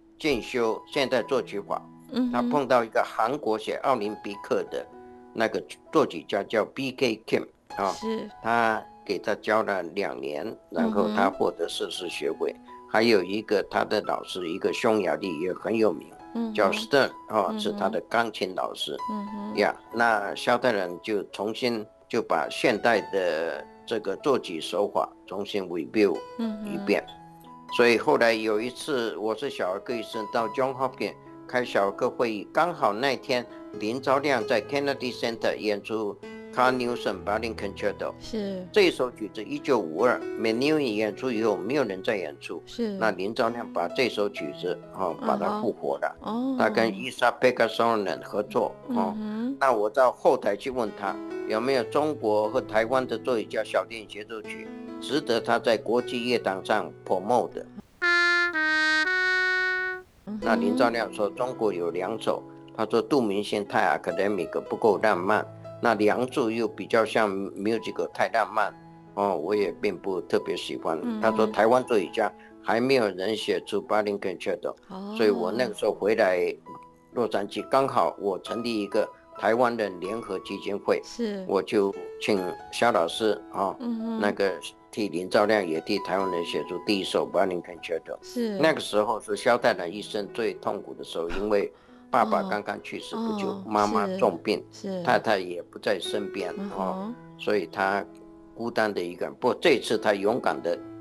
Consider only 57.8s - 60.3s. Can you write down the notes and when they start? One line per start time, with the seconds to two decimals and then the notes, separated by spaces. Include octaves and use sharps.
58.02 F4
58.54 D#4
59.05 F#4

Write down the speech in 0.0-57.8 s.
进修现代作曲法。他碰到一个韩国写奥林匹克的那个 作曲家，叫 B.K. Kim 啊，他给他教了两年，然后他获得硕士学位。还有一个他的老师，一个匈牙利也很有名，叫 Stern 哦，是他的钢琴老师。嗯呀，那肖泰然就重新就把现代的这个作曲手法重新 review 一遍。所以后来有一次，我是小儿科医生到 John Hopkins 开小儿科会议，刚好那天 林昭亮在 Kennedy Center 演出。卡纽森巴林 Concerto 是这首曲子，一九五二 m a n u 演出以后，没有人再演出。是那林昭亮把这首曲子哦，把它复活了。哦，他跟伊莎贝卡松人合作。哦，那我到后台去问他有没有中国和台湾的作曲家小提琴协奏曲 值得他在国际乐坛上 promote 的。